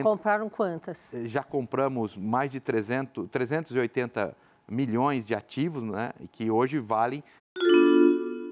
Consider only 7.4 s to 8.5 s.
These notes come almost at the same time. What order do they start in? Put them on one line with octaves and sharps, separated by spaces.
F#4 F4 A4 D4 B3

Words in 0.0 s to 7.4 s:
Já compraram quantas? É, já compramos mais de 300, 380 milhões de ativos, né? E que hoje valem